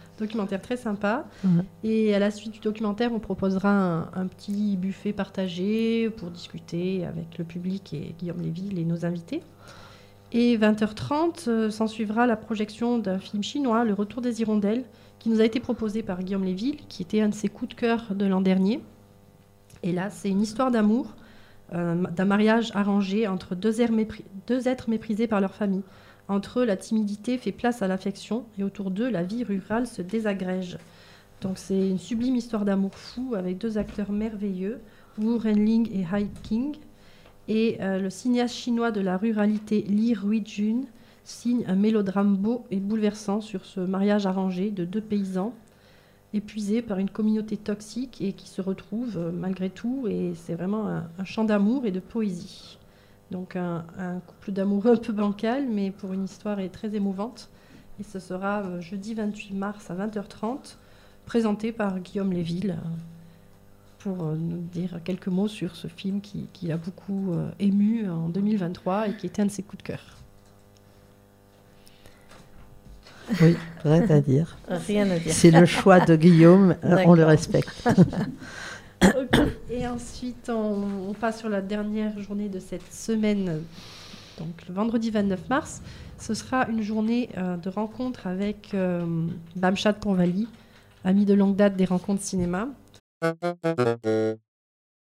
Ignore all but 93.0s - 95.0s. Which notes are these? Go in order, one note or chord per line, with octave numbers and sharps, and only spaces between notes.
E3
F3
E3
B2
A#2
A2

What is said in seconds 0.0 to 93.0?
documentaire très sympa. Et à la suite du documentaire, on proposera un, un petit buffet partagé pour discuter avec le public et Guillaume Léville et nos invités. Et 20h30, euh, s'en suivra la projection d'un film chinois, Le Retour des Hirondelles, qui nous a été proposé par Guillaume Léville, qui était un de ses coups de cœur de l'an dernier. Et là, c'est une histoire d'amour, euh, d'un mariage arrangé entre deux, êtres mépris- deux êtres méprisés par leur famille. Entre eux, la timidité fait place à l'affection, et autour d'eux, la vie rurale se désagrège. Donc c'est une sublime histoire d'amour fou avec deux acteurs merveilleux, Wu Renling et Hai King. Et euh, le cinéaste chinois de la ruralité Li Ruijun signe un mélodrame beau et bouleversant sur ce mariage arrangé de deux paysans épuisés par une communauté toxique et qui se retrouvent euh, malgré tout. Et c'est vraiment un, un chant d'amour et de poésie. Donc un, un couple d'amoureux un peu bancal, mais pour une histoire est très émouvante. Et ce sera euh, jeudi 28 mars à 20h30, présenté par Guillaume Léville, euh, pour euh, nous dire quelques mots sur ce film qui, qui a beaucoup ému en 2023 et qui était un de ses coups de cœur. Oui, rien à dire. Rien à dire. C'est le choix de Guillaume, on le respecte. Ok. Et ensuite, on, passe sur la dernière journée de cette semaine, donc le vendredi 29 mars. Ce sera une journée euh, de rencontre avec euh, Bamchad Pourvali, ami de longue date des rencontres cinéma,